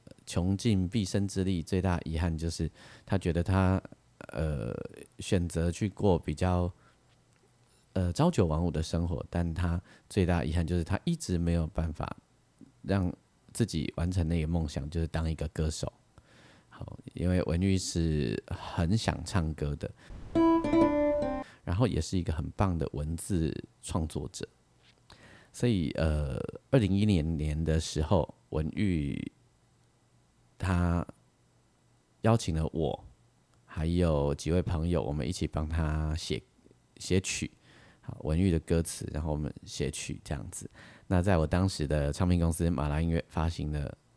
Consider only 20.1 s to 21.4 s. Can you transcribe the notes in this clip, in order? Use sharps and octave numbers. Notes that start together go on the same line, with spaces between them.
E4
D4
E4
D4
C4